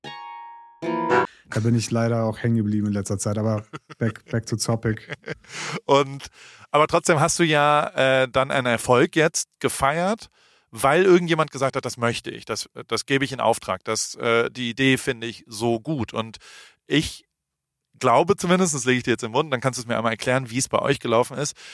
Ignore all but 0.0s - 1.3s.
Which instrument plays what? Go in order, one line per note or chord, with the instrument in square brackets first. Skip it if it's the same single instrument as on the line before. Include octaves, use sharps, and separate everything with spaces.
[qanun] G#5 A#5 C#6
E3 F3 A#3
[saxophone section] G2 B2 [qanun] B3 A#4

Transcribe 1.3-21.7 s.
da bin ich leider auch hängen geblieben in letzter Zeit. Aber back, back to topic. Und aber trotzdem hast du ja äh, dann einen Erfolg jetzt gefeiert, weil irgendjemand gesagt hat, das möchte ich, das, das gebe ich in Auftrag, das, äh, die Idee finde ich so gut. Und ich glaube zumindest, das lege ich dir jetzt im Mund, dann kannst du es mir einmal erklären, wie es bei euch gelaufen ist,